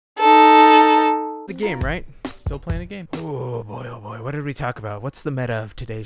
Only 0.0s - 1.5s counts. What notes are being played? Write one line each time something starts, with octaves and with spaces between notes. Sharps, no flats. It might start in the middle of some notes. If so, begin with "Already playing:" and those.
D#4 A4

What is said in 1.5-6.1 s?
the game, right? still playing the game Oh boy, oh boy, what did we talk about? What's the meta of today's